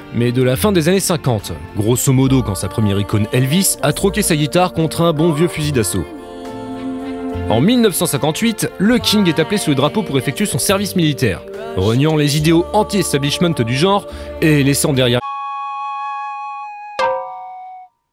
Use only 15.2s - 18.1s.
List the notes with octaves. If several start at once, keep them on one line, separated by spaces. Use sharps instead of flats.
G#5 C#6
C5 F#5 A#5 B5 D6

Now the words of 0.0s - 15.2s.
mais de la fin des années 50, grosso modo quand sa première icône Elvis a troqué sa guitare contre un bon vieux fusil d'assaut. En 1958, le King est appelé sous le drapeau pour effectuer son service militaire, reniant les idéaux anti-establishment du genre et laissant derrière